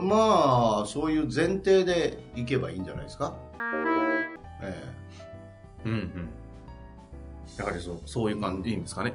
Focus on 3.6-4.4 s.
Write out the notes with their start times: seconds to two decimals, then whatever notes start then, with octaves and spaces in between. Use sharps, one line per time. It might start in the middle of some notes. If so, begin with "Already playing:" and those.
Already playing: A#3
3.72 D#2
3.84 E4
3.96 D#2